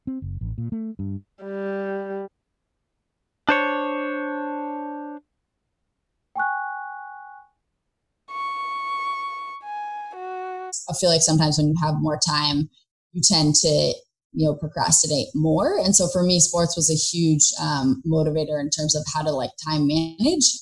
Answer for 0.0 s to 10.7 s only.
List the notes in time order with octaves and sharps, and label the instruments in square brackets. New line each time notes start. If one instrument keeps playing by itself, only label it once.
[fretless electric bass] C4
F#1
A1
A#2
A3
G2
[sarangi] G3
[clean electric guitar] D4 C5 C#5
[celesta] G5 G#5 C#6 F#6
[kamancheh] C#6
G#5
F#4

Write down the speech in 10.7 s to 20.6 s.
I feel like sometimes when you have more time, you tend to you know procrastinate more. And so for me, sports was a huge um, motivator in terms of how to like time manage.